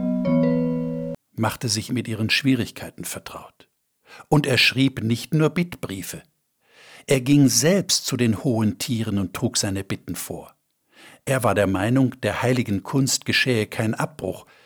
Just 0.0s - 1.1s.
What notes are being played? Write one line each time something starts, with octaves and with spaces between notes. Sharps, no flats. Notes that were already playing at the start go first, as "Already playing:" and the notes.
Already playing: F#3 B3 D#5
E3 B3 C#5
B4